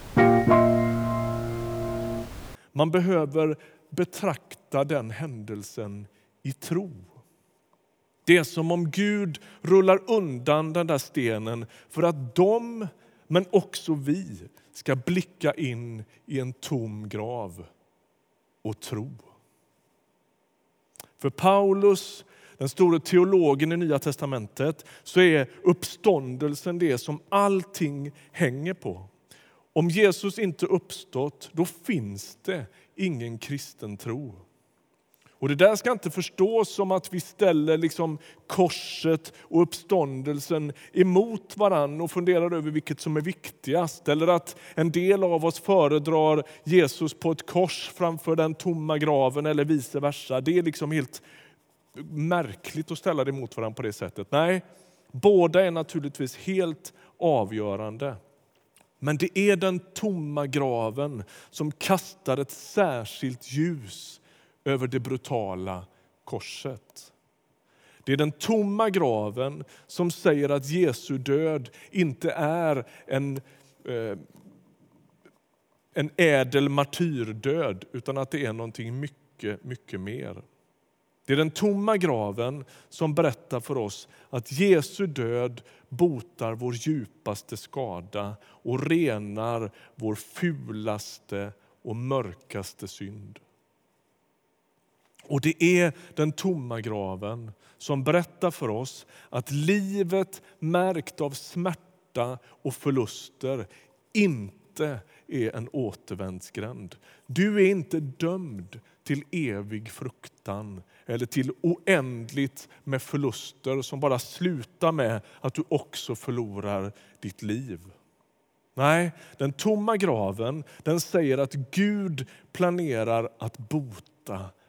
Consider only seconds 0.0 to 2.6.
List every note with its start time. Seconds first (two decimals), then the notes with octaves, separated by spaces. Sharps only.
0.17 A#2 G4 F5 A#6 C#7
0.47 A#2 F4 D#5 E5 C6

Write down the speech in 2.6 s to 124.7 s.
Man behöver betrakta den händelsen i tro. Det är som om Gud rullar undan den där stenen för att de, men också vi, ska blicka in i en tom grav och tro. För Paulus, den store teologen i Nya testamentet, så är uppståndelsen det som allting hänger på. Om Jesus inte uppstått, då finns det ingen kristen tro. Och Det där ska inte förstås som att vi ställer liksom korset och uppståndelsen emot varann och funderar över vilket som är viktigast. Eller att en del av oss föredrar Jesus på ett kors framför den tomma graven eller vice versa. Det är liksom helt märkligt att ställa det mot varandra på det sättet. Nej, båda är naturligtvis helt avgörande. Men det är den tomma graven som kastar ett särskilt ljus över det brutala korset. Det är den tomma graven som säger att Jesu död inte är en, eh, en ädel martyrdöd utan att det är någonting mycket, mycket mer. Det är den tomma graven som berättar för oss att Jesu död botar vår djupaste skada och renar vår fulaste och mörkaste synd. Och det är den tomma graven som berättar för oss att livet märkt av smärta och förluster inte är en återvändsgränd. Du är inte dömd till evig fruktan eller till oändligt med förluster som bara slutar med att du också förlorar ditt liv. Nej, den tomma graven den säger att Gud planerar att bota